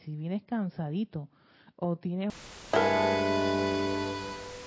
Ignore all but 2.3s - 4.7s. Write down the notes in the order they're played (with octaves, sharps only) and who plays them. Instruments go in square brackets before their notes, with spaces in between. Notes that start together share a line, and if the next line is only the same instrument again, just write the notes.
[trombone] G2 [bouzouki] G#3 A3 [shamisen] E4 A#4 [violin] B4